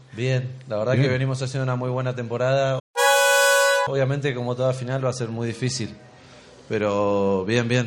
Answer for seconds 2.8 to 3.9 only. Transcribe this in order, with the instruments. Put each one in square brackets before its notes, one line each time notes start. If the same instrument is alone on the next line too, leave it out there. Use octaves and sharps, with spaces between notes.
[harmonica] B4 C#5 G#5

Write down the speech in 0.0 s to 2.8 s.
bien. La verdad Bien. que venimos haciendo una muy buena temporada.